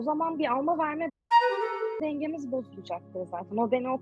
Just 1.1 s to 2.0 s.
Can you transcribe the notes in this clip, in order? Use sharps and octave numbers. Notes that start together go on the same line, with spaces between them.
A#5
B4
G4
A4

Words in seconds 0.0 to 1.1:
zaman bir alma verme